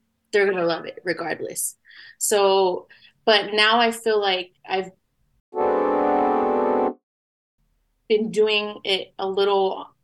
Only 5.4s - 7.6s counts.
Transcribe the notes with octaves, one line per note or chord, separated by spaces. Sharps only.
G#3 B3 C4 D4 F#4 A4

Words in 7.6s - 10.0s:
been doing it a little